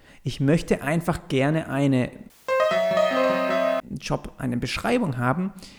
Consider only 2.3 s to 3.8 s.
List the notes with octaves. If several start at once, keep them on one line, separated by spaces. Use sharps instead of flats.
C5
D#5
F#3 E5
F#3
D#5
C4
C5
D#5
F#3
F#3 E5